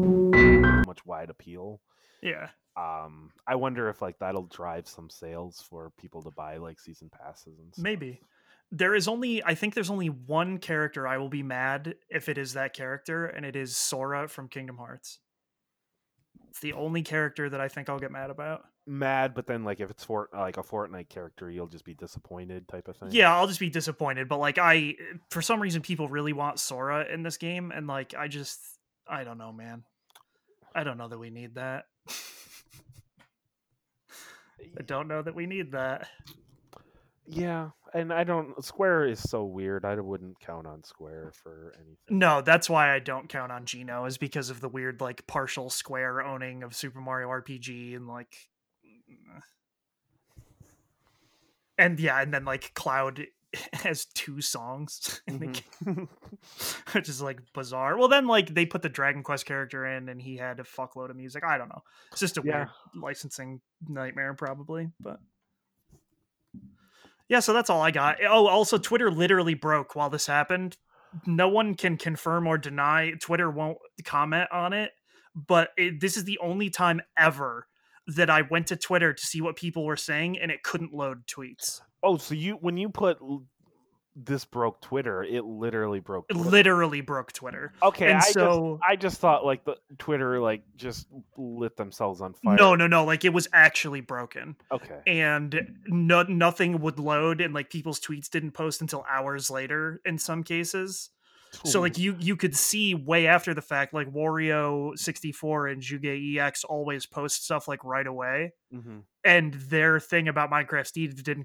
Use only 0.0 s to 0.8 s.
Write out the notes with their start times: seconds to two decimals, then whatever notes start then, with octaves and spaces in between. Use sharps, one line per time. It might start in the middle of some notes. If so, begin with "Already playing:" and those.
Already playing: F#3
0.33 B1 B6
0.63 G6